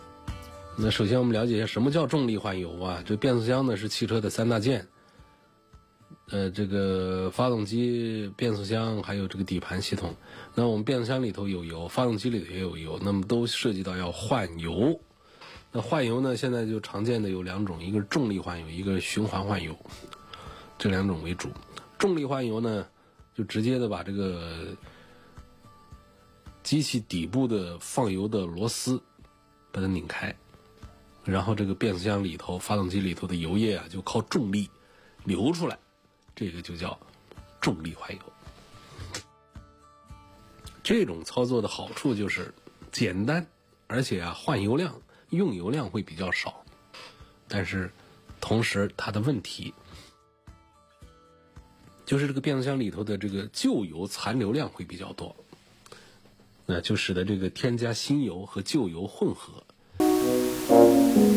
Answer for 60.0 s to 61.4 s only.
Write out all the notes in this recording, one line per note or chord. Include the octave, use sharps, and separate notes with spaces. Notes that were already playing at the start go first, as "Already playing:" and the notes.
Already playing: D#4 F#4
B2
A#2 C#4 F4
A#3 C#4
G#3 B3